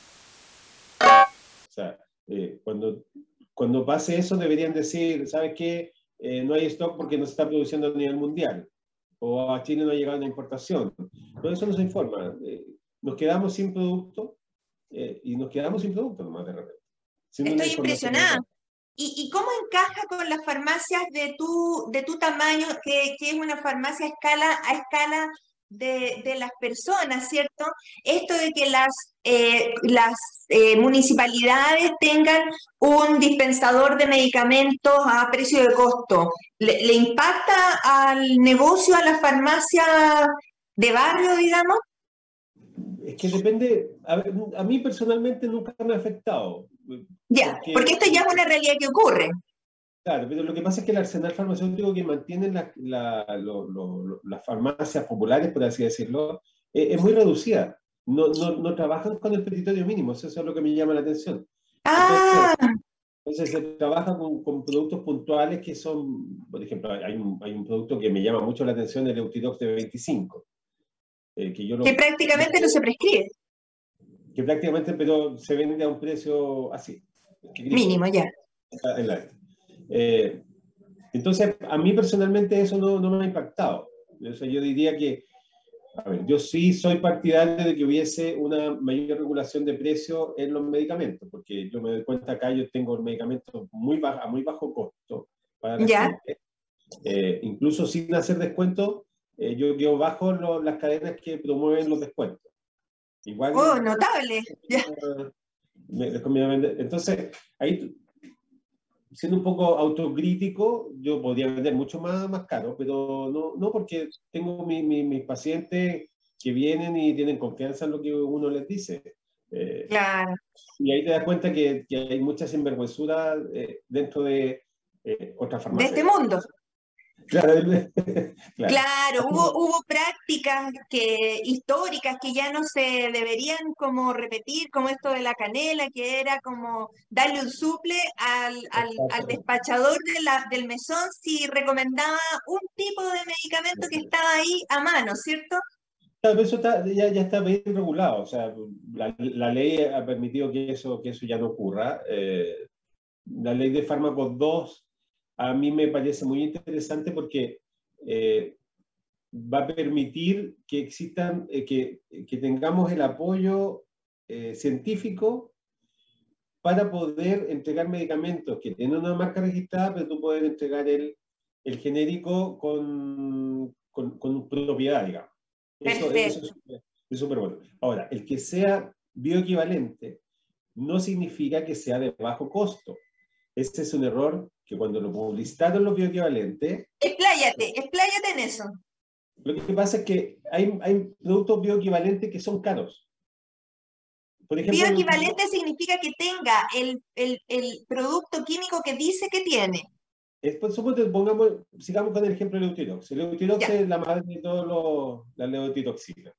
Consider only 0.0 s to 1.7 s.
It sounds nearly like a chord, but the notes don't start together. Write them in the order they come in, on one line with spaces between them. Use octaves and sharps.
D#5 F#5 C#5 G5